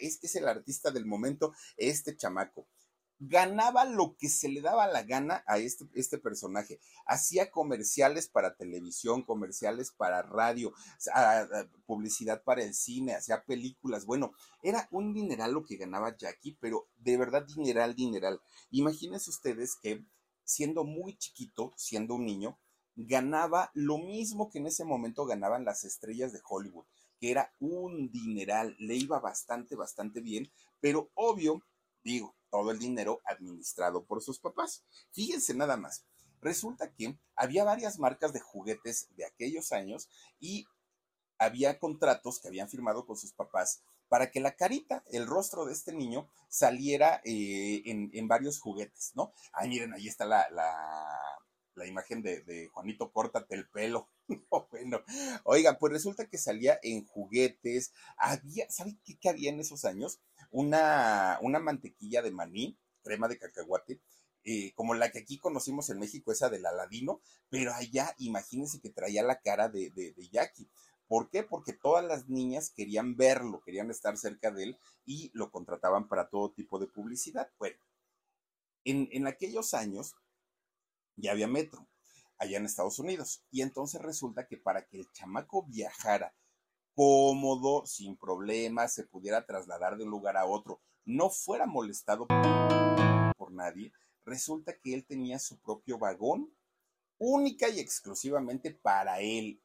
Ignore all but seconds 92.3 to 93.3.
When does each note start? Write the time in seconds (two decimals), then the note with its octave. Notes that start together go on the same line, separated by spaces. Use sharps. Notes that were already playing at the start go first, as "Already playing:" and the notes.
Already playing: A2 E3 B3
92.43 D#4
92.70 E4
92.97 A2 E3